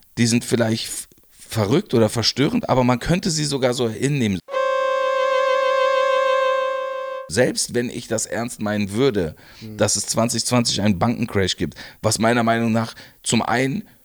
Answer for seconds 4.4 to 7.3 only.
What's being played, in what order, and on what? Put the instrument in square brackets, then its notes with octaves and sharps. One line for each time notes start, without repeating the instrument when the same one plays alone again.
[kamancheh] C5 C#5